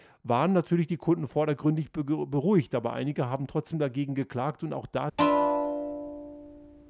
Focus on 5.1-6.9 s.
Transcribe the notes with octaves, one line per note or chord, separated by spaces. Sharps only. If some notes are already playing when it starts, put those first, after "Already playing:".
D4 F4 B4 E5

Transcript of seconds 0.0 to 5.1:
waren natürlich die Kunden vordergründig beruhigt, aber einige haben trotzdem dagegen geklagt und auch da